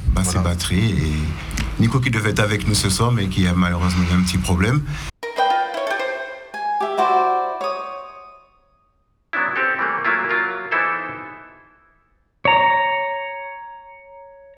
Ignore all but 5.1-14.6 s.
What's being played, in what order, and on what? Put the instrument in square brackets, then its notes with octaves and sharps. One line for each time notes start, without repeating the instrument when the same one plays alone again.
[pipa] A#4
G#3 B4 D5 G5
F4
E4 C#5
G4 A4
C5
[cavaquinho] G#5
G4 E5
E4 F#4 C5 D5
C#5 D#6
[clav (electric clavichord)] F#3 B3 C#4 D4 E4
C4 G4 A4
E3 G3 A3 A#3
F#3 A3 A#3 E4 F4
F#3 F4 A#4
E3 B3 D#4 E4 A4 C5
[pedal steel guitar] C#5 A#5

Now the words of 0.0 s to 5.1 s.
Basse et batterie. Et Nico qui devait être avec nous ce soir, mais qui a malheureusement eu un petit problème.